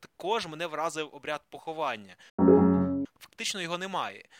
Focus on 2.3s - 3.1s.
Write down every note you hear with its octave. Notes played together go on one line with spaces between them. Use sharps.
F#2
G#4
F#2
C#3